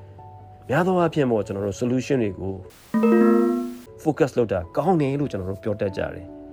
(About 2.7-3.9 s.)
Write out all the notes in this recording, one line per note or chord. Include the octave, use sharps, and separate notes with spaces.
A3
A#4
F4
B3